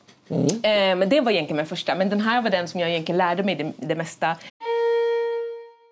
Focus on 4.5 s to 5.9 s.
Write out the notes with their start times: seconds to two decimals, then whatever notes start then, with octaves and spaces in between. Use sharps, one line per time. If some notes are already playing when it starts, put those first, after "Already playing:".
4.62 A#4